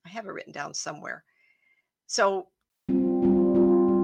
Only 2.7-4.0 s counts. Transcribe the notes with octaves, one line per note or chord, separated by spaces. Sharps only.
G3 C4 F4
G3 C4 F4
G3 C4 F4
G3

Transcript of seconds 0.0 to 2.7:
I have it written down somewhere. So